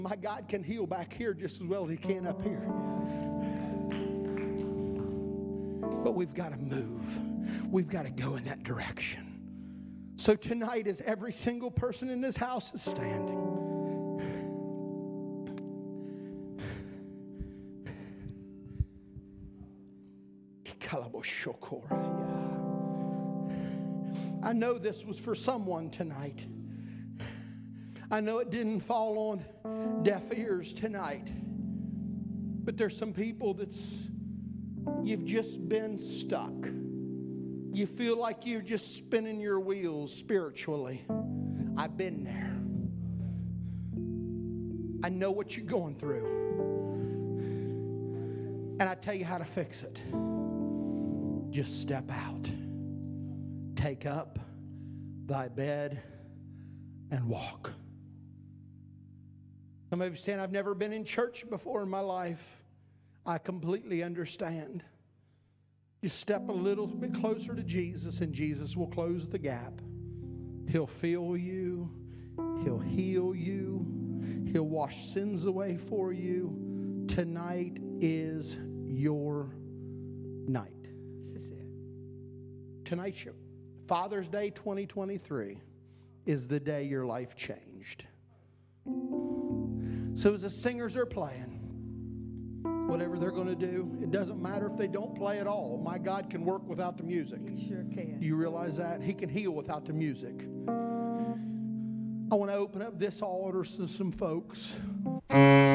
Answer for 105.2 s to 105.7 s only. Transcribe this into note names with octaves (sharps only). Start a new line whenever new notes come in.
C#3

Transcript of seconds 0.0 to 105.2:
My God can heal back here just as well as He can up here. But we've got to move, we've got to go in that direction. So tonight, as every single person in this house is standing, I know this was for someone tonight. I know it didn't fall on deaf ears tonight. But there's some people that's you've just been stuck. You feel like you're just spinning your wheels spiritually. I've been there. I know what you're going through. And I tell you how to fix it. Just step out. Take up thy bed and walk. Some of you saying, I've never been in church before in my life. I completely understand. Just step a little bit closer to Jesus, and Jesus will close the gap. He'll fill you, He'll heal you, He'll wash sins away for you. Tonight is your night. This is it. Tonight's your Father's Day 2023 is the day your life changed. So as the singers are playing, whatever they're going to do. It doesn't matter if they don't play at all. My God can work without the music. He sure can. Do you realize that? He can heal without the music. I want to open up this altar to some folks